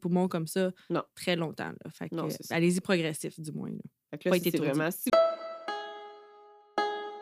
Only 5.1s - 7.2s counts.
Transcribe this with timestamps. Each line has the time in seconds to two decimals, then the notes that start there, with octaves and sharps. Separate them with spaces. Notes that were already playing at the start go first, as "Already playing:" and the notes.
5.13 E5
5.68 G#4
6.78 G#4